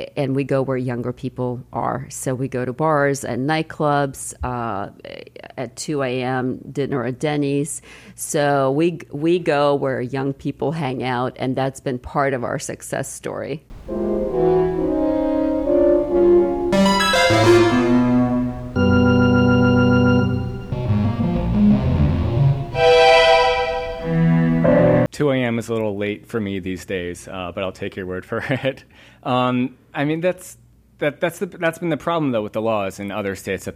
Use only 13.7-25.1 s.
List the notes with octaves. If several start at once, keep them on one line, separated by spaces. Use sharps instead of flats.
F3 G#3 A#3 E4 G4 C5
E3 E4 F#4
C#4 D#4 C5
F3 D4 F4 C#5 D5
G3 A#3 C#4 F4
G3
B5
E6 G#6
C5 F5
A2 E4
A#3 F4
B2
F#2 B2 G3 B3 F6
B2
G#2
A#3
F3
A#1
G#3
C3
E2
D2
F2
A#2
C#3
B4 E5 G5
E3 B3
B2 E3 F#3 D4 C5